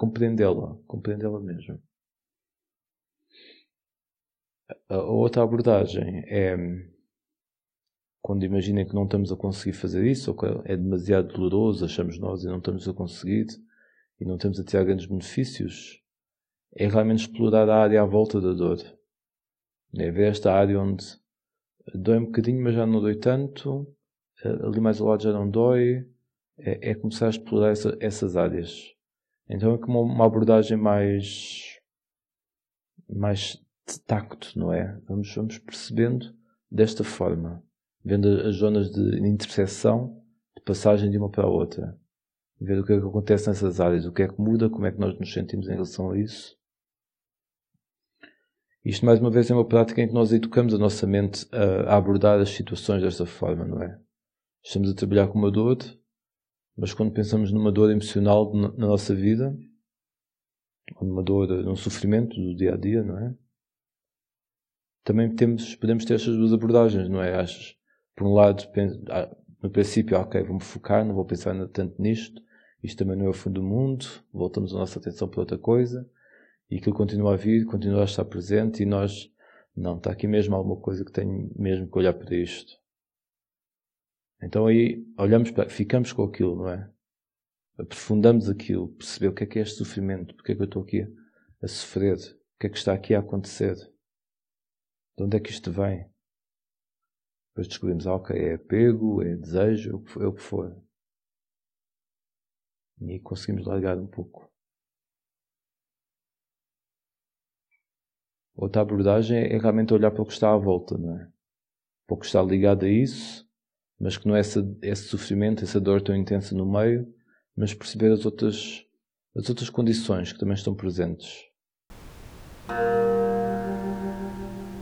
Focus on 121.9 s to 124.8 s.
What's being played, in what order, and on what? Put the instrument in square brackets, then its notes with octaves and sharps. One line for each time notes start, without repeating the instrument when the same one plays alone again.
[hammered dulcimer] A#2 [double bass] G3